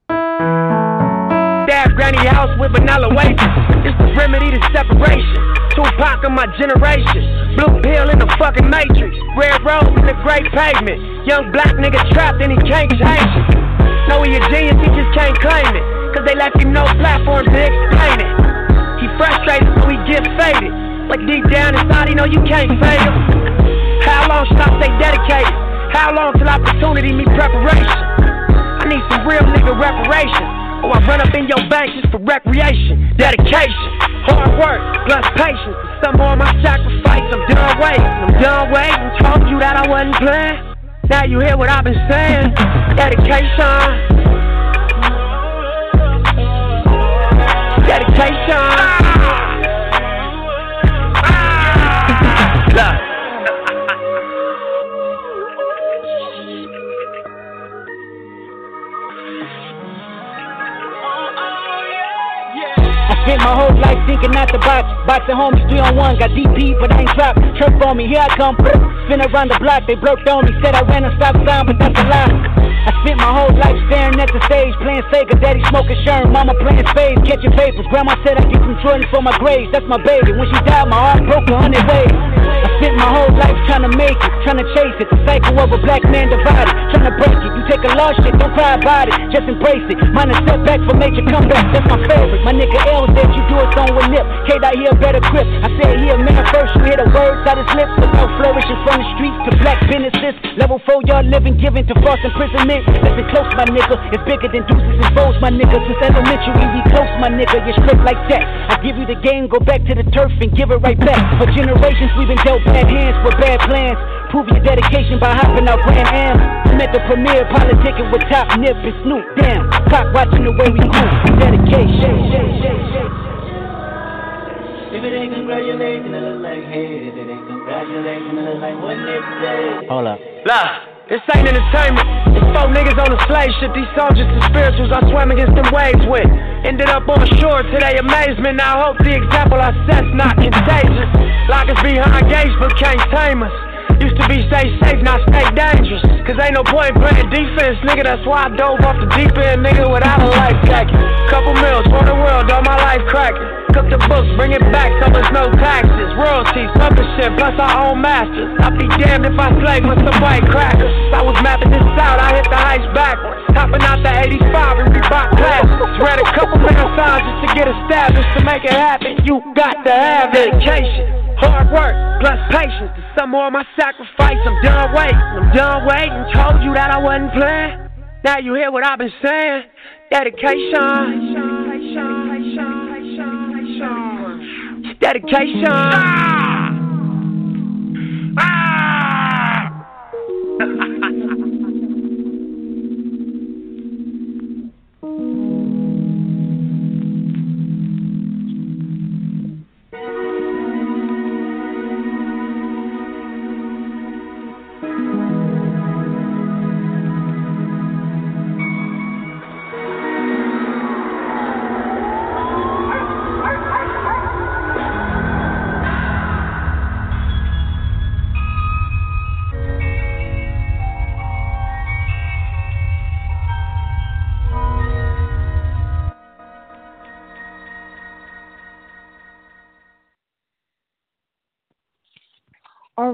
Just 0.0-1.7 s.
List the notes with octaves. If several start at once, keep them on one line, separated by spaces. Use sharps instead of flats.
E4
E3
A3
F#2
E4